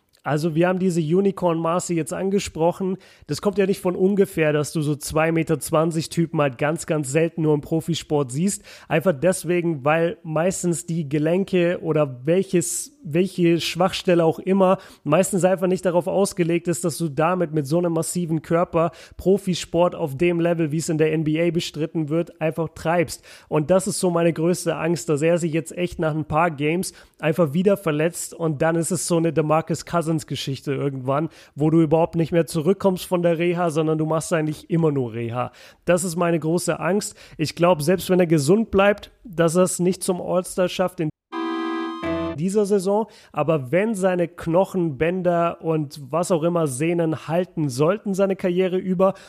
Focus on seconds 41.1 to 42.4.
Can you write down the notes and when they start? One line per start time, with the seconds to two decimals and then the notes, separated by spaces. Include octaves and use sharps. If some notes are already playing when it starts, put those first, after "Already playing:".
41.32 A#3 B3 E4 G4 C6 D#6
42.03 F2 E3 D4 E4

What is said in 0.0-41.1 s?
Also wir haben diese Unicorn-Maße jetzt angesprochen. Das kommt ja nicht von ungefähr, dass du so 2,20 Meter Typen halt ganz, ganz selten nur im Profisport siehst. Einfach deswegen, weil meistens die Gelenke oder welches, welche Schwachstelle auch immer meistens einfach nicht darauf ausgelegt ist, dass du damit mit so einem massiven Körper Profisport auf dem Level, wie es in der NBA bestritten wird, einfach treibst. Und das ist so meine größte Angst, dass er sich jetzt echt nach ein paar Games einfach wieder verletzt und dann ist es so eine DeMarcus Cousins Wahnsinnsgeschichte irgendwann, wo du überhaupt nicht mehr zurückkommst von der Reha, sondern du machst eigentlich immer nur Reha. Das ist meine große Angst. Ich glaube, selbst wenn er gesund bleibt, dass er es nicht zum All-Star schafft in